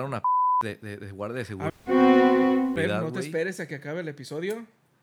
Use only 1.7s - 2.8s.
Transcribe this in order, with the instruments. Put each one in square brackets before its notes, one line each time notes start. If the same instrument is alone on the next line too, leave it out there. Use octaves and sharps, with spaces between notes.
[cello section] B3 C4 F#4